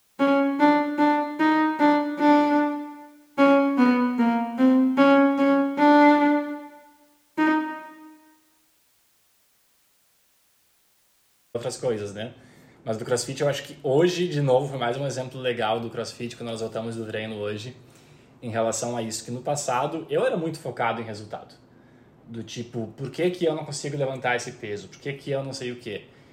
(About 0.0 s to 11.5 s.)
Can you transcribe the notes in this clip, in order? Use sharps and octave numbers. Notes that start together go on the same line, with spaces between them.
C#4
D4
D4
D#4
D4
D4
C#4
B3
A#3
C4
C#4
C#4
D4
D#4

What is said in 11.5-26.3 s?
outras coisas, né? Mas do crossfit, eu acho que hoje, de novo, foi mais um exemplo legal do crossfit, quando nós voltamos do treino hoje, em relação a isso. Que no passado, eu era muito focado em resultado. Do tipo, por que, que eu não consigo levantar esse peso? Por que, que eu não sei o quê?